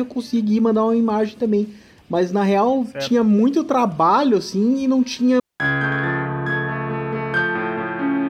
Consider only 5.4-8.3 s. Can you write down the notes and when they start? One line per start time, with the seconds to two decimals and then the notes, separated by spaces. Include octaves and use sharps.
5.60 C#2 G#6
5.81 A3 G6
5.92 G#6
6.03 F3 A6
6.25 C#2
6.46 A3 G#6
6.69 A3
6.90 A3
7.13 A3
7.34 F3 G6
7.55 A2
7.77 A2
7.99 C#4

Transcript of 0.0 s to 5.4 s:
iam conseguir mandar uma imagem também. Mas na real certo. tinha muito trabalho, assim, e não tinha